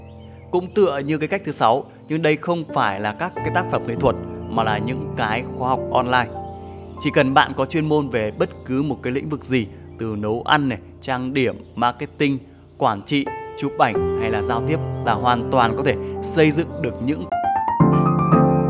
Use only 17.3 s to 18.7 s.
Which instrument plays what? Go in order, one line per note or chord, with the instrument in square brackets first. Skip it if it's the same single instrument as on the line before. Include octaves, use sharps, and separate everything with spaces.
[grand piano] F5
G5
A5
A#5
D#2 D3 F3 A3 C4 C6
D6
D#6
D6
D#2 D3 F3 A3 C4 D#6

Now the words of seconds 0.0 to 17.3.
Cũng tựa như cái cách thứ sáu, nhưng đây không phải là các cái tác phẩm nghệ thuật mà là những cái khóa học online. Chỉ cần bạn có chuyên môn về bất cứ một cái lĩnh vực gì từ nấu ăn này, trang điểm, marketing, quản trị, chụp ảnh hay là giao tiếp là hoàn toàn có thể xây dựng được những